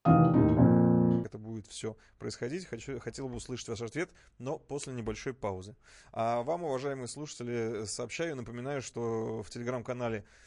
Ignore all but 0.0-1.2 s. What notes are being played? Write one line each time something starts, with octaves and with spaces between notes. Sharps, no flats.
F1 D#3 E3 F5 D#6
D#2 A2 D#4
F2 A#2